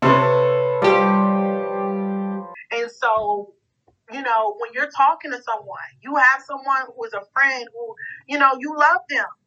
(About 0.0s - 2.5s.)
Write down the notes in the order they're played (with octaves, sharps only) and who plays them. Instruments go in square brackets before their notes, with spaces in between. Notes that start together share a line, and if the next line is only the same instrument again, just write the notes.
[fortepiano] C3 [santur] A4 B4 C#5
[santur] F3 [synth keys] G3 G4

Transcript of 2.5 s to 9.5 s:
And so you know, when you're talking to someone, you have someone who is a friend who, you know, you love them,